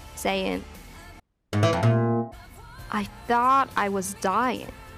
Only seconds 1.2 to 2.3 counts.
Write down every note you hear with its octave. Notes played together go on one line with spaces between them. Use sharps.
G#2
E3
F2
A#2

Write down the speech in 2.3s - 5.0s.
I thought I was dying,